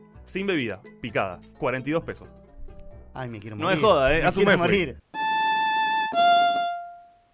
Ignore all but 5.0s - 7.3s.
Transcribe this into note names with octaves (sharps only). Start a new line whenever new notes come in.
A5
F5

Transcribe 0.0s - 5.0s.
Sin bebida, picada, 42 pesos. Ay, me quiero No morir. es joda, ¿eh? Me Hace un mes. morir.